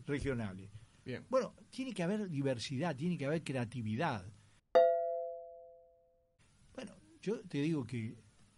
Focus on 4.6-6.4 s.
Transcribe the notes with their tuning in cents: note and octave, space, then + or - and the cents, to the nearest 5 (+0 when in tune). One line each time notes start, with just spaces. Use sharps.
C5 -40 E5 +40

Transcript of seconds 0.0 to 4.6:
regionales. Bien. Bueno, tiene que haber diversidad, tiene que haber creatividad.